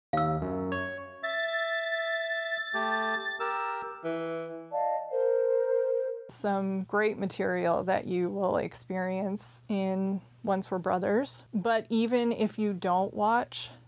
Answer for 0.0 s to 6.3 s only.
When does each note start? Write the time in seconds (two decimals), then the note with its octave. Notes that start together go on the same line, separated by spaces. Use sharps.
0.13 D#2 F5 E6
0.42 F#2
0.72 C#5
1.23 E5 A6
2.74 A3 G4
3.40 G4 A#4 E6
4.04 E3
4.71 D5 D#5 F5 A5
5.11 A#4 C5